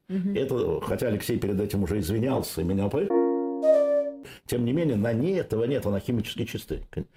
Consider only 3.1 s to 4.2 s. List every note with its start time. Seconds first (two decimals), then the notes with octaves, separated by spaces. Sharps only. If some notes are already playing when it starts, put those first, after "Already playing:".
Already playing: C#4 F4 A#4
3.63 D#5
3.73 D5